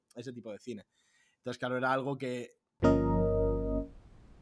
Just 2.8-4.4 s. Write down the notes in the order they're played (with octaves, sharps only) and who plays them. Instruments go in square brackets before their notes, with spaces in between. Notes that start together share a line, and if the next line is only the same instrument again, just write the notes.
[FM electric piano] G1 F3 A#3 C#4 A#4 D#5